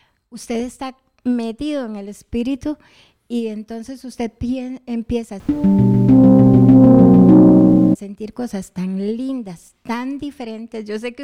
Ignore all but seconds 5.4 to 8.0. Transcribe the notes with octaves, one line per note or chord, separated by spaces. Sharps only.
D4
G3
B2
B2
C4
G3
B2
B2
C4
A#3
F#3
F#3
D#4